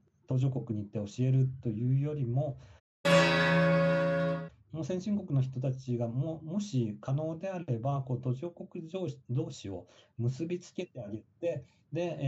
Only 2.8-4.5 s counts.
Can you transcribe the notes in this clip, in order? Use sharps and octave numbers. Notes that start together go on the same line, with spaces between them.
E2 C#3 C#4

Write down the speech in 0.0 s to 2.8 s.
途上国に行って教えるというよりも、